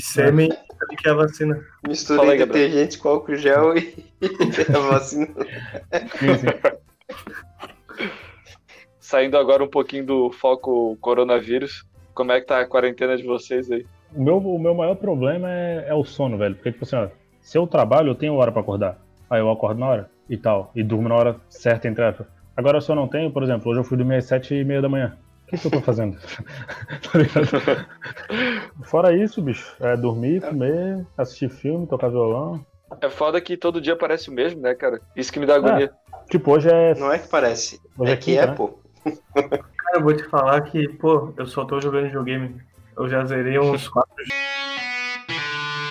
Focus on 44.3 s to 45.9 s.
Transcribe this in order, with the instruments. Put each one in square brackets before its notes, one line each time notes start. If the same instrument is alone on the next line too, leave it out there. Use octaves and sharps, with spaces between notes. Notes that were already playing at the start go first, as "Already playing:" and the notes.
Already playing: [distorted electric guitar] C#4
B3
E3
D3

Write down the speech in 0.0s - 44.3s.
sêmen, e que é a vacina. Misturei Fala detergente com álcool gel e, e a vacina. Sim, sim. Saindo agora um pouquinho do foco coronavírus, como é que tá a quarentena de vocês aí? O meu, o meu maior problema é, é o sono, velho. Porque, tipo assim, ó, se eu trabalho, eu tenho hora pra acordar. Aí eu acordo na hora e tal. E durmo na hora certa, entre aspas. Agora, se eu não tenho, por exemplo, hoje eu fui dormir às sete e meia da manhã. O que, que eu tô fazendo? Tá ligado? Fora isso, bicho, é dormir, comer, assistir filme, tocar violão. É foda que todo dia parece o mesmo, né, cara? Isso que me dá agonia. Tipo, hoje é. Não é que parece, Hoje é que quinta, é, né? pô. Cara, eu vou te falar que, pô, eu só tô jogando videogame. Eu já zerei uns